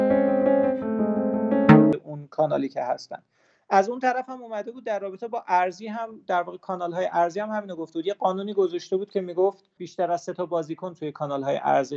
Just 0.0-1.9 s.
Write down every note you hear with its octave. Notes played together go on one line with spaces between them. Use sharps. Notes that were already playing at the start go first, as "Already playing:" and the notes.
Already playing: G#3 C4
C#4
C4
C4
C#4
C4
A3
G#3
C4
A3
C#4
D#3 A3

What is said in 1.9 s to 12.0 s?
اون کانالی که هستن. از اون طرف هم اومده بود در رابطه با عرضی هم در واقع کانال های عرضی هم همینو گفته بود. یه قانونی گذاشته بود که می‌گفت بیشتر از سه تا بازیکن توی کانال های عرضی